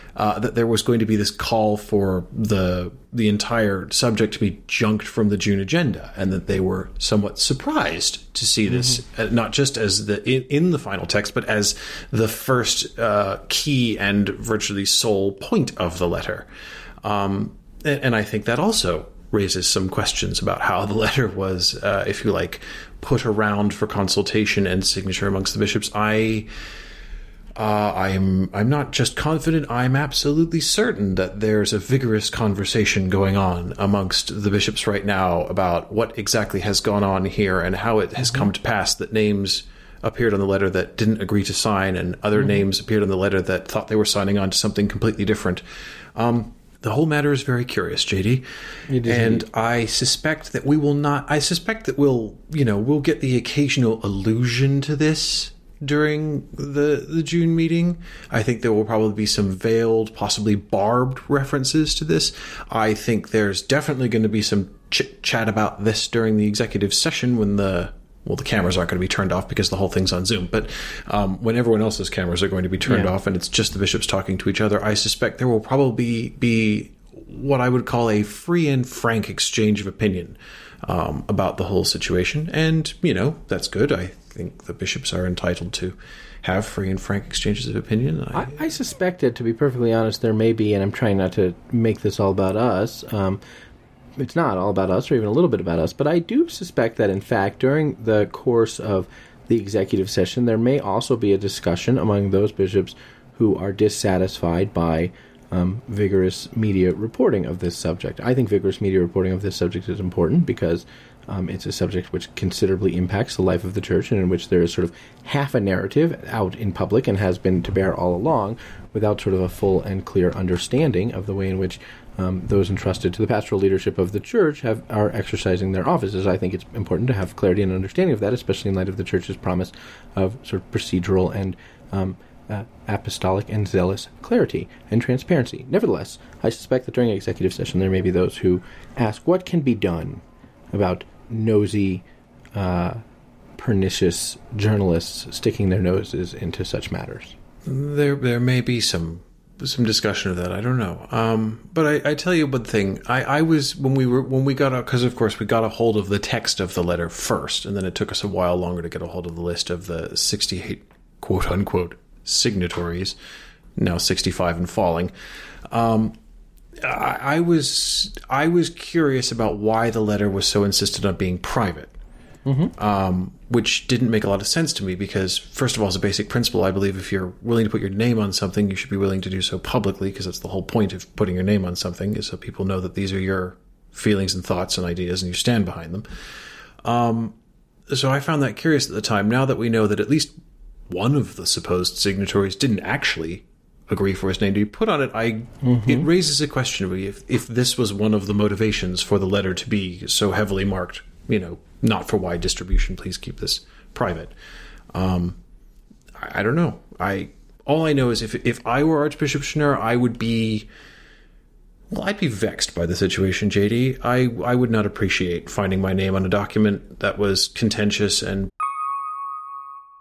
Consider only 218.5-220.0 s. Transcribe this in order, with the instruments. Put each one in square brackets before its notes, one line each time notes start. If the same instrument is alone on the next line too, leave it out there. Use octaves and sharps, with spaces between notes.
[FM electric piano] C#6 D#6